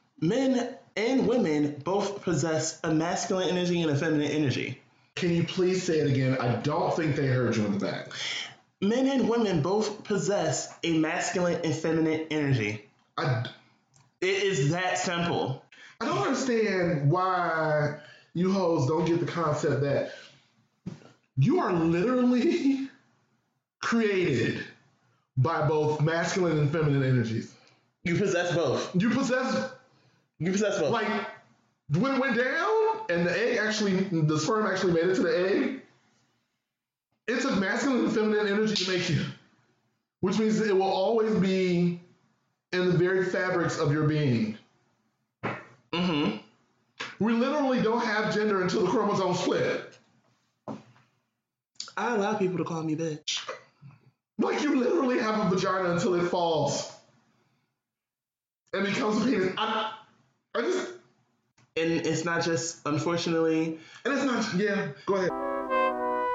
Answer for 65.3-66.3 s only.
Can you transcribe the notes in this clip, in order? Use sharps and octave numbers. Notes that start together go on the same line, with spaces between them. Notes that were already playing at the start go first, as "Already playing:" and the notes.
Already playing: C4 E4 G4
C#5
B3 D#4 F#4 C5
B4